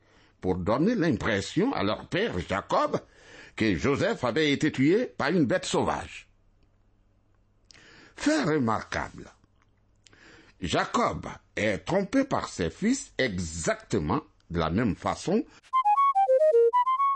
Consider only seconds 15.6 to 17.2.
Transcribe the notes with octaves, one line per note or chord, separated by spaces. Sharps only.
C6
G#5
C#6
G5
C5
D#5
A#4
B5
C6
C#6